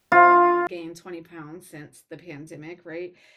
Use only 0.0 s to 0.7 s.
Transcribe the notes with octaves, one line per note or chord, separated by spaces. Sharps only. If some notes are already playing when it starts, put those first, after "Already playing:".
F4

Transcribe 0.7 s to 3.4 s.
gained 20 pounds since the pandemic, right?